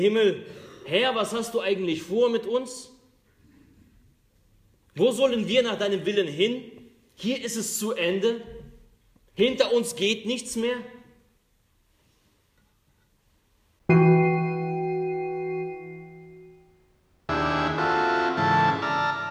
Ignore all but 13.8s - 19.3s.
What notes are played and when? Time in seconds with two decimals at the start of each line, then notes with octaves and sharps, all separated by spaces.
13.89 E3 F#4 G5 C7 D#7
17.29 D#2 D4 E4 G4 G#4 E5
17.78 C4 F4 F#4 A4 E5
18.37 G#2 C#3 E3 A4 E5 A5
18.82 D5 A5 A#5 E6 F6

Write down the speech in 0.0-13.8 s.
Himmel, Herr, was hast du eigentlich vor mit uns? Wo sollen wir nach deinem Willen hin? Hier ist es zu Ende. Hinter uns geht nichts mehr.